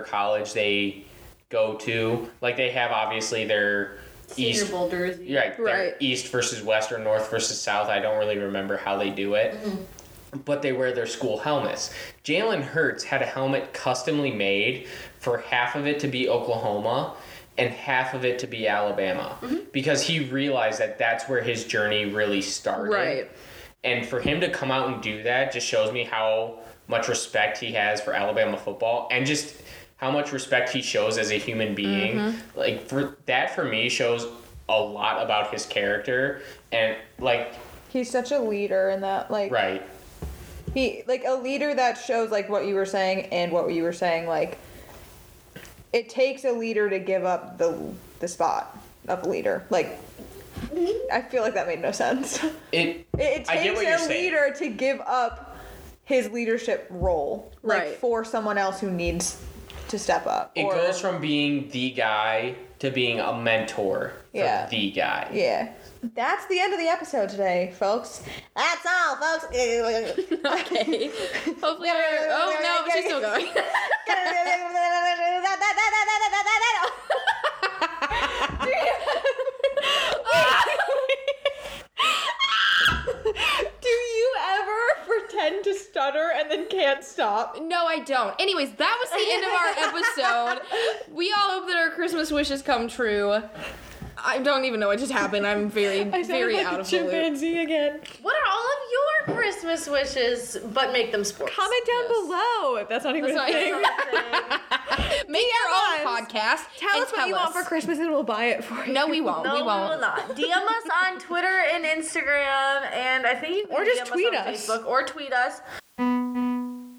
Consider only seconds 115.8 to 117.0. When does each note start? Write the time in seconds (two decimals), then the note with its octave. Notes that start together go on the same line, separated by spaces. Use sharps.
115.98 B3
116.35 B3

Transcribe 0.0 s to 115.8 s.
college they go to. Like they have obviously their East, Bowl jersey. right, Right. East versus West or North versus South. I don't really remember how they do it. Mm-hmm. But they wear their school helmets. Jalen Hurts had a helmet customly made for half of it to be Oklahoma and half of it to be Alabama mm-hmm. because he realized that that's where his journey really started. Right. And for him to come out and do that just shows me how much respect he has for Alabama football and just how much respect he shows as a human being. Mm-hmm. Like for that for me shows a lot about his character and like He's such a leader in that, like, right. he like a leader that shows like what you were saying and what you were saying. Like, it takes a leader to give up the the spot of leader. Like, I feel like that made no sense. It It, it I get takes what you're a saying. leader to give up his leadership role, like Right. for someone else who needs to step up. it or- goes from being the guy to being a mentor for Yeah. the guy. Yeah. That's the end of the episode today, folks. That's all, folks. Okay. Hopefully, we're- oh no, she's still going. Do you ever pretend to stutter and then can't stop? no, I don't. Anyways, that was the end of our episode. We all hope that our Christmas wishes come true. I don't even know what just happened. I'm very, very out of the loop. again. What are all of your Christmas wishes, but make them sports? Comment down Yes. below if that's not even That's a not- thing. Make your own podcast. Tell us what you want for Christmas and we'll buy it for you. No, we won't. No, we we, won't. We will not. DM us on Twitter and Instagram, and I think you can Or just DM tweet us on us. Facebook or tweet us,